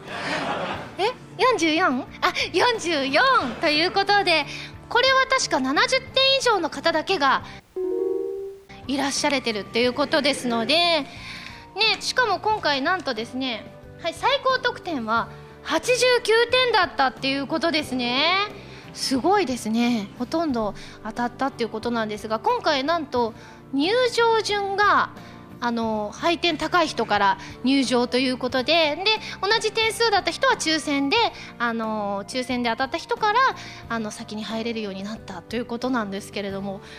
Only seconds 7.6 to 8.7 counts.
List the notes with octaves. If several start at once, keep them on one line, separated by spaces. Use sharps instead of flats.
F#4
E4
A#4
G4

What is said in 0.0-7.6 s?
え 44? あ44ということで これは確か70点以上の方だけが